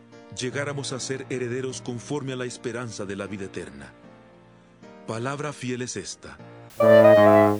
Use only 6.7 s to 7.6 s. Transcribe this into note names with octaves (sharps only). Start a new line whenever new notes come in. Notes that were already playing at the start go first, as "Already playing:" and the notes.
A2 D5
D#5
G#2
E5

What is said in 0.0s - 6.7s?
llegáramos a ser herederos conforme a la esperanza de la vida eterna. Palabra fiel es esta,